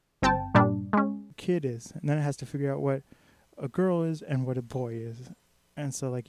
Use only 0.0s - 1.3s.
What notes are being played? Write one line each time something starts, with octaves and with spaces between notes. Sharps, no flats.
G1 C4 G5 A5
G2 A#2 G3 D4
G#3 C#4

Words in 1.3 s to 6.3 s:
kid is, and then it has to figure out what a girl is and what a boy is. And so, like,